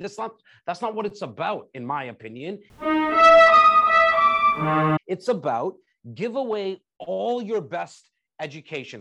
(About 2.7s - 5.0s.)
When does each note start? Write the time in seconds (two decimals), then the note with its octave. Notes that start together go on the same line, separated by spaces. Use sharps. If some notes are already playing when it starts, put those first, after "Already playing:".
2.82 D#4
3.15 E5
3.52 D#6
3.86 E5
4.17 D6
4.59 D#3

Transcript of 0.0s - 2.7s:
That's not that's not what it's about, in my opinion.